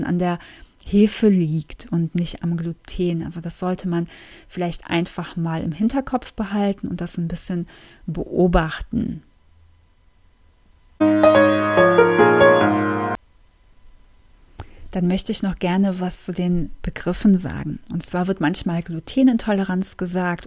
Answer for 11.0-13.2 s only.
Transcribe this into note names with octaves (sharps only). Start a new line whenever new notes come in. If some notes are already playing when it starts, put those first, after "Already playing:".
Already playing: G#2 D#4
D#5
G#2 C#5
F3 C#5
A#4
A#2 G#4
C#5
G#2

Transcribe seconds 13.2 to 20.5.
Dann möchte ich noch gerne was zu den Begriffen sagen. Und zwar wird manchmal Glutenintoleranz gesagt,